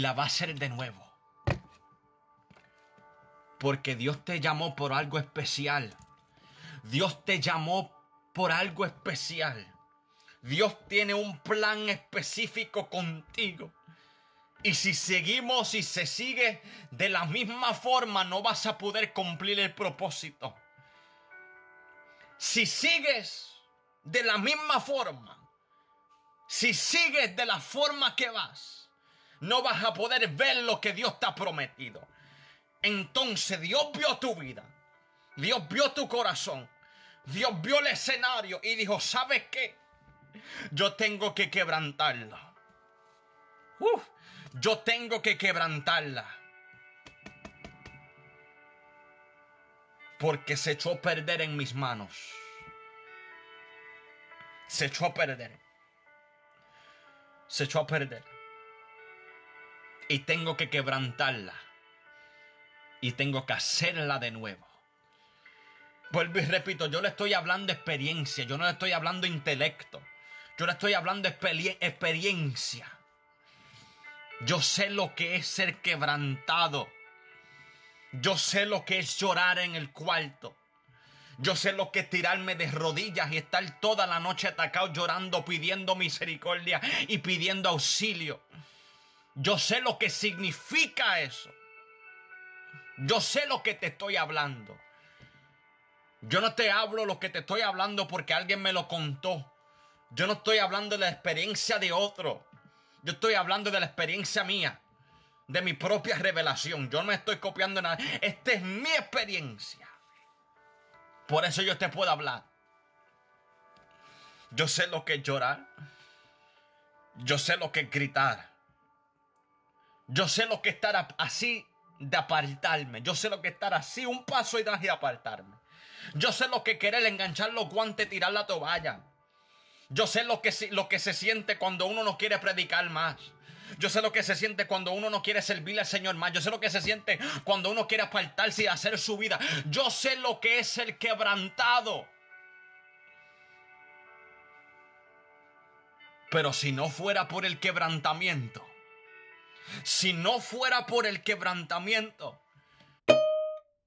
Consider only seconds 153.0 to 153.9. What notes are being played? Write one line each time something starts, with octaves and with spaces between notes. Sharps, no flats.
D#5